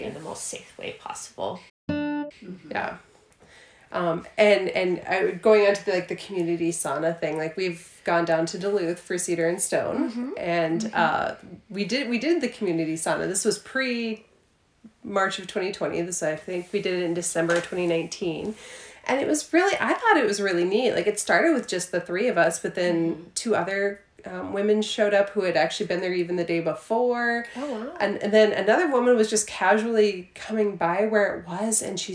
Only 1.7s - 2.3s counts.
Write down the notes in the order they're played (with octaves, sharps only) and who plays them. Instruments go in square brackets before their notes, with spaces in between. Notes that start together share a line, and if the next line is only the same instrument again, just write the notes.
[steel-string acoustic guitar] D4